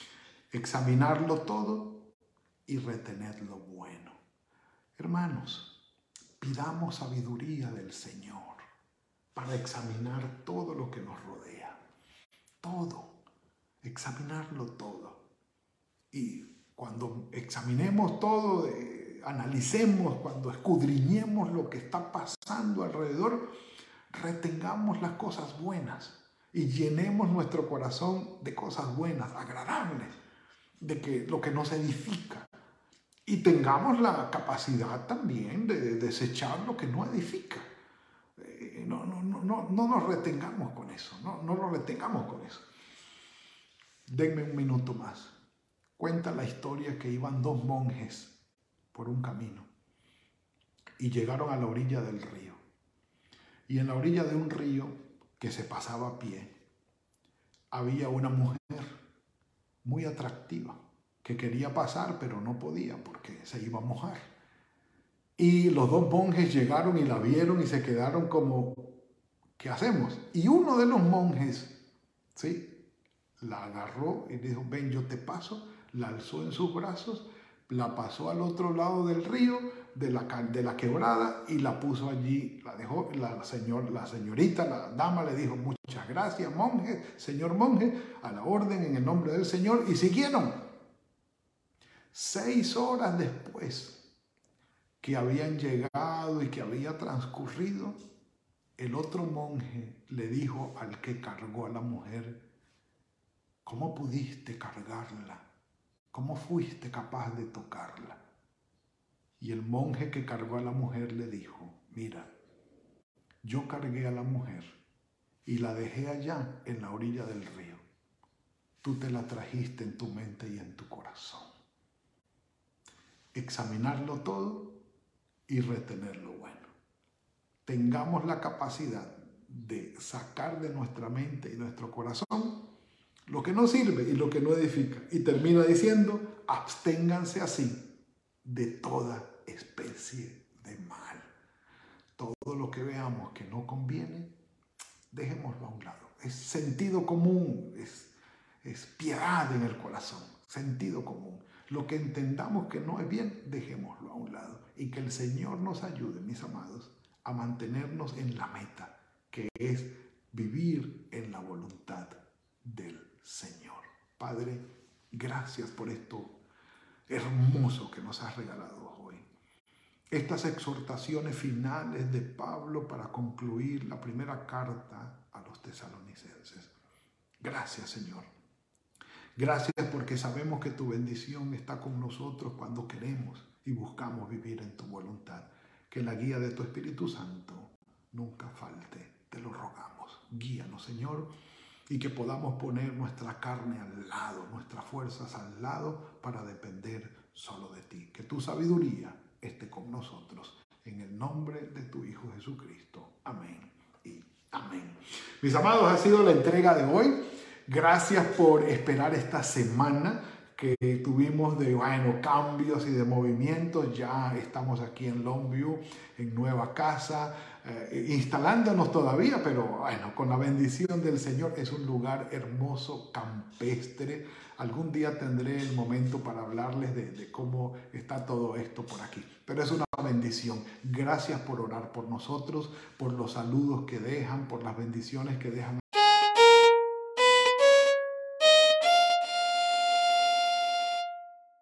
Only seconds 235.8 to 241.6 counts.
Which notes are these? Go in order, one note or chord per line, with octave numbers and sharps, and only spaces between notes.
G#4
A#4
B4
C#5
D#5
F5
F5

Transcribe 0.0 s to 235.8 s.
examinarlo todo y retener lo bueno. Hermanos, pidamos sabiduría del Señor para examinar todo lo que nos rodea. Todo. Examinarlo todo. Y cuando examinemos todo, analicemos, cuando escudriñemos lo que está pasando alrededor, retengamos las cosas buenas y llenemos nuestro corazón de cosas buenas, agradables, de que lo que nos edifica. Y tengamos la capacidad también de desechar lo que no edifica. Eh, no, no, no, no, no nos retengamos con eso, no, no nos retengamos con eso. Denme un minuto más. Cuenta la historia que iban dos monjes por un camino y llegaron a la orilla del río. Y en la orilla de un río que se pasaba a pie, había una mujer muy atractiva que quería pasar pero no podía porque se iba a mojar. Y los dos monjes llegaron y la vieron y se quedaron como, ¿qué hacemos? Y uno de los monjes, ¿sí? La agarró y dijo, ven, yo te paso la alzó en sus brazos, la pasó al otro lado del río, de la, de la quebrada, y la puso allí, la dejó, la, señor, la señorita, la dama le dijo, muchas gracias, monje, señor monje, a la orden en el nombre del Señor, y siguieron. Seis horas después que habían llegado y que había transcurrido, el otro monje le dijo al que cargó a la mujer, ¿cómo pudiste cargarla? ¿Cómo fuiste capaz de tocarla? Y el monje que cargó a la mujer le dijo, mira, yo cargué a la mujer y la dejé allá en la orilla del río. Tú te la trajiste en tu mente y en tu corazón. Examinarlo todo y retener lo bueno. Tengamos la capacidad de sacar de nuestra mente y nuestro corazón lo que no sirve y lo que no edifica. Y termina diciendo, absténganse así de toda especie de mal. Todo lo que veamos que no conviene, dejémoslo a un lado. Es sentido común, es, es piedad en el corazón, sentido común. Lo que entendamos que no es bien, dejémoslo a un lado. Y que el Señor nos ayude, mis amados, a mantenernos en la meta, que es vivir en la voluntad del Señor. Padre, gracias por esto hermoso que nos has regalado hoy. Estas exhortaciones finales de Pablo para concluir la primera carta a los tesalonicenses. Gracias, Señor. Gracias porque sabemos que tu bendición está con nosotros cuando queremos y buscamos vivir en tu voluntad. Que la guía de tu Espíritu Santo nunca falte. Te lo rogamos. Guíanos, Señor y que podamos poner nuestra carne al lado, nuestras fuerzas al lado para depender solo de ti. Que tu sabiduría esté con nosotros. En el nombre de tu Hijo Jesucristo. Amén y amén. Mis amados, ha sido la entrega de hoy. Gracias por esperar esta semana que tuvimos de bueno, cambios y de movimientos. Ya estamos aquí en Longview, en nueva casa, eh, instalándonos todavía, pero bueno, con la bendición del Señor es un lugar hermoso, campestre. Algún día tendré el momento para hablarles de, cómo está todo esto por aquí. Pero es una bendición. Gracias por orar por nosotros, por los saludos que dejan, por las bendiciones que dejan